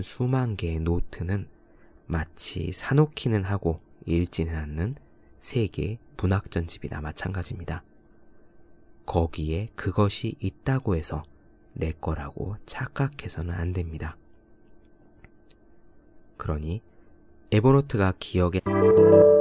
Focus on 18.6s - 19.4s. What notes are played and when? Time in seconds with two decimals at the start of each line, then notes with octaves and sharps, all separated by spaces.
18.66 G2 G3 E4 G4
18.82 A4
18.97 G2 E3 G3 E4 A4
19.12 D5